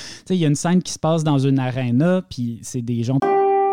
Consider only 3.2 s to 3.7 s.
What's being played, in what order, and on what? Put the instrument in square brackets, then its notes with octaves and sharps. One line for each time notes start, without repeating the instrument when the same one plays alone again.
[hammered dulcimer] G4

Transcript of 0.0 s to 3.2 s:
Il y a une scène qui se passe dans une arena, puis c'est des genres